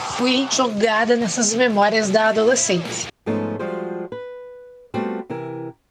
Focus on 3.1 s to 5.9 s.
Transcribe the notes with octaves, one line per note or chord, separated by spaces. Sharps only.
G#2 F3 A3 B3 C#4 D#4
F3 G3 G#3 F4 F#4 C5
B4
G3 A3 B3 C4 F4 F#4
C3 E3 E4 A#4